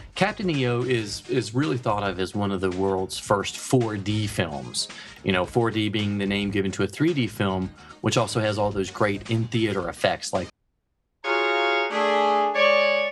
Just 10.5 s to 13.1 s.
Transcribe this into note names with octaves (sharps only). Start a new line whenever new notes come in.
F4 F#4 G#4 C#5 F5 A#5
A3 D4 G#4
G#3 C#5 D5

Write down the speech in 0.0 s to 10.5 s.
Captain EO is is really thought of as one of the world's first 4D films. You know, 4D being the name given to a 3D film, which also has all those great in theater effects like